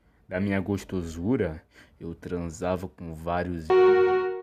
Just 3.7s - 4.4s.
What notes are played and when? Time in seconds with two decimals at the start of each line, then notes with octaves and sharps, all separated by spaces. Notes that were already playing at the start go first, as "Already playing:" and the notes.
Already playing: F#4 A#4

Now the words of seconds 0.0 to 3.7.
da minha gostosura. Eu transava com vários